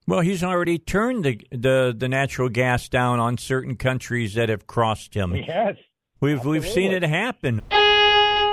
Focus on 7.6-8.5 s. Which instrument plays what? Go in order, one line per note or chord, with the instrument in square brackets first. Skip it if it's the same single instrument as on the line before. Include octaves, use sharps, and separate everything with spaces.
[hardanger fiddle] G#4